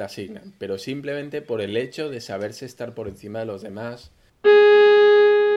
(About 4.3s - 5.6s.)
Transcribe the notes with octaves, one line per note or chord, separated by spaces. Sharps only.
G#4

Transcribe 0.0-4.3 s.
asignan, pero simplemente por el hecho de saberse estar por encima de los demás